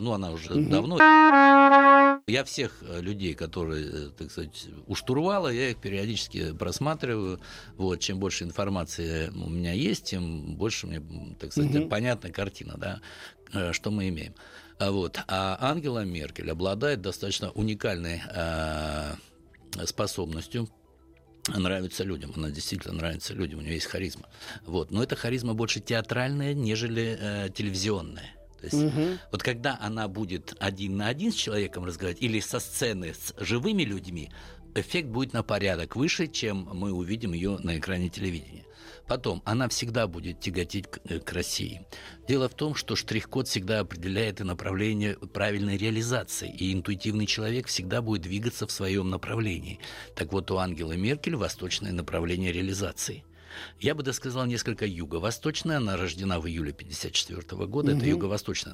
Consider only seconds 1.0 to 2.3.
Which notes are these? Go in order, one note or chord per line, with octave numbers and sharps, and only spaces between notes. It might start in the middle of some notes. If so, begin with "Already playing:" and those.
Already playing: D#4
C#4
C#4